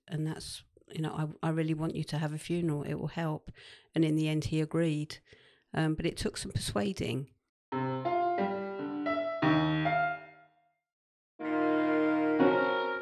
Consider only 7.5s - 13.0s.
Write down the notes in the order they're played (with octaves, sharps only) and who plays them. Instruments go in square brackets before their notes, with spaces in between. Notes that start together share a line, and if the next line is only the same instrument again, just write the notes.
[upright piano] C3
F4
G3
D3
E5
D#2
F5
[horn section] A#2 D#3 A#3 [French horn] D#4 [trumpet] F4
[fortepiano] C4 C#4 F#4 [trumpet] A#4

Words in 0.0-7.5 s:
and that's." You know, I, I really want you to have a funeral. It will help. And in the end, he agreed. Um, but it took some persuading.